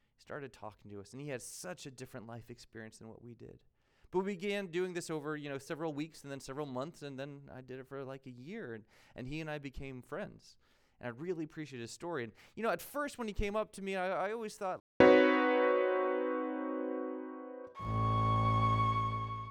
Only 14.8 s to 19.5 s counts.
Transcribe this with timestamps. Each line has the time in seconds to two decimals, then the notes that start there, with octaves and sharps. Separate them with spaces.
15.00 C4 D#4 F#4 B4 C#5
17.82 A1 C#6